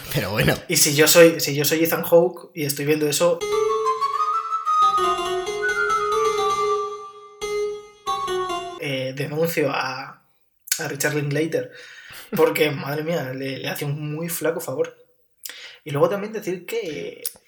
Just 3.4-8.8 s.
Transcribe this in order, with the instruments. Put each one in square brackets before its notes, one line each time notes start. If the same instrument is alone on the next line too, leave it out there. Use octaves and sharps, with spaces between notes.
[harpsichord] G#4
[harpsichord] A4 [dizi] D6
[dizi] C#6
C6
C#6
D6
D#6
E6
E6
D#6
[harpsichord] G4
F#4
F4
F4
F#4
G#4
[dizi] F#6
[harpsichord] G#4
[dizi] F6
[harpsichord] G#4 [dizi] E6
[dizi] D#6
[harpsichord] A4 [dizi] D6
[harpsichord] G#4
G4
G#4
G#4
[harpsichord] G4 [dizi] C#6
[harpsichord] F#4
F4